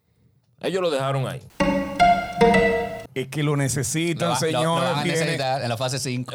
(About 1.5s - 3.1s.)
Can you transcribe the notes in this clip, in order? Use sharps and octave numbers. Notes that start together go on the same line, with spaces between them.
C#4
F5
A#3
E5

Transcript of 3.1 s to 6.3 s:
Es que lo necesitan, va- lo- lo señor. van a Tiene- necesitar en la fase 5.